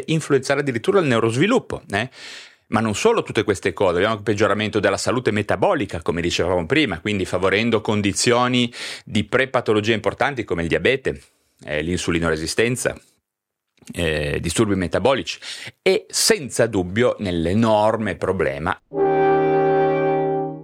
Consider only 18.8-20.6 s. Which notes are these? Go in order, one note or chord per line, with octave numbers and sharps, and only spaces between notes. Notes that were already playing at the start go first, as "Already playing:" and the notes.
D#3 C#4 G4